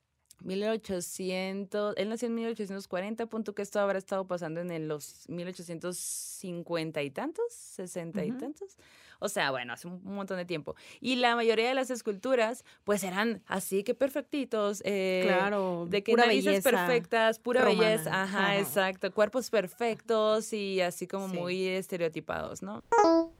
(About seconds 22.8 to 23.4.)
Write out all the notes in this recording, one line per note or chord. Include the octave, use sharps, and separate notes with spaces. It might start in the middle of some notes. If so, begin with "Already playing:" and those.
A#4
G#4
E4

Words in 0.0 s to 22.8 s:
1800, él nació en 1840, punto que esto habrá estado pasando en el- los 1850 y tantos, 60 y tantos. O sea, bueno, hace un montón de tiempo. Y la mayoría de las esculturas, pues eran así que perfectitos. eh, Claro, De que pura narices belleza perfectas, pura romana. belleza. Ajá, Ajá. exacto. Cuerpos perfectos y así como Sí. muy estereotipados, ¿no?